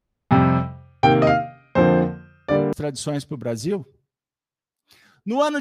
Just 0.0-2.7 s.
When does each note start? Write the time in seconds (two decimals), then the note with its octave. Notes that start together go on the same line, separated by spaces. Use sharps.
0.31 F2 C3 G3
1.03 C3 D#3 A#3 G5
1.22 D#5
1.27 F5
1.75 F2 D3 F3 A#3 C5
2.48 D3 G3 A#3 D5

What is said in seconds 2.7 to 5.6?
tradições para o Brasil, no ano